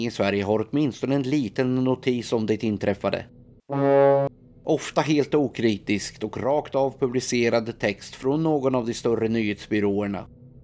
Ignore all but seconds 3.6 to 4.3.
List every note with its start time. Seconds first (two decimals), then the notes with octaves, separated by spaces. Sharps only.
3.71 C#3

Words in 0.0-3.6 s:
i Sverige har åtminstone en liten notis om det inträffade.